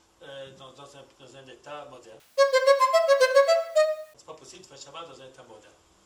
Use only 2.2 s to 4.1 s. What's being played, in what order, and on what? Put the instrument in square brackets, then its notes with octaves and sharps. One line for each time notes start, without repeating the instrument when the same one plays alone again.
[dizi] C#5
C5
C#5
C6
E5
C#5
C5
C#5
E5
D#5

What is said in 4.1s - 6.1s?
C'est pas possible de faire Shabbat dans un état moderne.